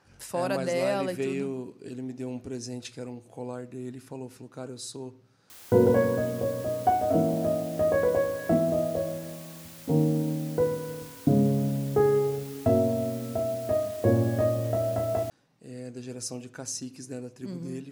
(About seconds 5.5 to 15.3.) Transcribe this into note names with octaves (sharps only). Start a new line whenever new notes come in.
B2 F#3 A#3 C#4 B4
B4
C#5
D#5
C#5
D#5
F#5
D#5
E3 A#3 C#4 E5
D#5
D#5
C#5
B4
C#5
E3 B3 E5
D#5
C#5
D#3 A#3 C#4
B4
C#3 G#3 C#4
G#4
B2 A#3 C#4 E5
E5
D#5
A#2 A#3 C#4 C#5
D#5
E5
E5
E5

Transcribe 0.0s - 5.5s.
fora É, mas lá dela ele e tudo. veio, ele me deu um presente que era um colar dele e falou, falou, cara, eu sou